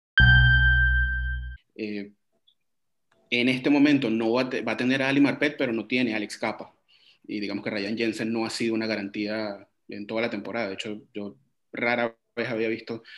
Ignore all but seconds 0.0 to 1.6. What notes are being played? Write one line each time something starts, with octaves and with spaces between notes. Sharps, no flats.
B1 G6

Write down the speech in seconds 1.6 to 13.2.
Eh, en este momento no va a, tener a Ali Marpet, pero no tiene a Alex Capa. Y digamos que Ryan Jensen no ha sido una garantía en toda la temporada. De hecho, yo rara había visto